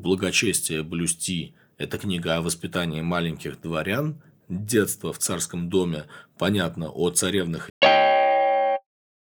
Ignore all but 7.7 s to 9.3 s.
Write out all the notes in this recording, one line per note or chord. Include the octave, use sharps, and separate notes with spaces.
C#5 D#5 G5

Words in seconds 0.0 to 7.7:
благочестия блюсти»– это книга о воспитании маленьких дворян, «Детство в царском доме»– понятно о царевнах